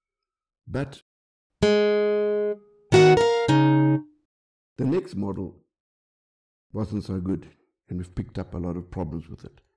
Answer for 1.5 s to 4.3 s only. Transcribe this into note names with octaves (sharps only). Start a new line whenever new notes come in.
G#3
D#3 B3 F#4 F5 F#5
A#4 F5
C#3 D#4